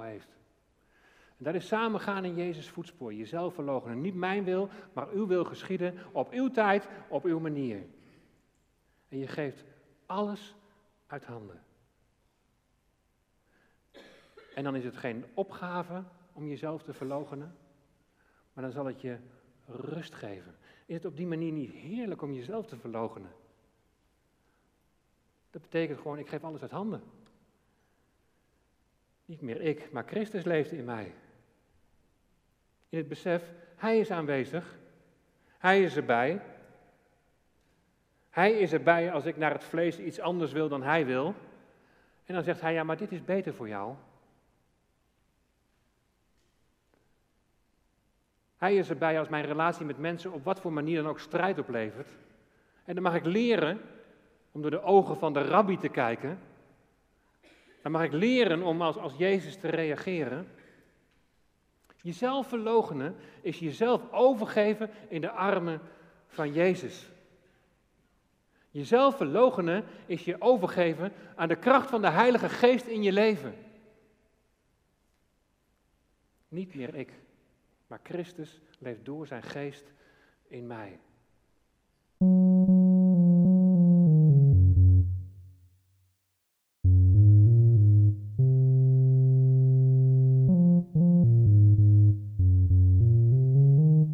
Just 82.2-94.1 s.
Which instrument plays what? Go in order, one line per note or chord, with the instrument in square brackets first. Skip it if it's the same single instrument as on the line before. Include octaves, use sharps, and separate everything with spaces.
[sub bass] F#3
F#3
F3
F#3
F3
D#3
C#3
F#2
F#2
F#2
G#2
A#2
G#2
C3
F#3
F3
D#3
F3
A#2
G#2
G#2
F#2
F#2
A#2
C3
C#3
D#3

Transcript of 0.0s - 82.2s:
heeft. En dat is samengaan in Jezus' voetspoor. Jezelf verloochenen. Niet mijn wil, maar uw wil geschieden. Op uw tijd, op uw manier. En je geeft alles uit handen. En dan is het geen opgave om jezelf te verloochenen. Maar dan zal het je rust geven. Is het op die manier niet heerlijk om jezelf te verloochenen? Dat betekent gewoon, ik geef alles uit handen. Niet meer ik, maar Christus leeft in mij. In het besef, Hij is aanwezig. Hij is erbij. Hij is erbij als ik naar het vlees iets anders wil dan Hij wil. En dan zegt Hij, ja, maar dit is beter voor jou. Hij is erbij als mijn relatie met mensen op wat voor manier dan ook strijd oplevert. En dan mag ik leren om door de ogen van de rabbi te kijken. Dan mag ik leren om als, als Jezus te reageren. Jezelf verloochenen is jezelf overgeven in de armen van Jezus. Jezelf verloochenen is je overgeven aan de kracht van de Heilige Geest in je leven. Niet meer ik, maar Christus leeft door zijn geest in mij.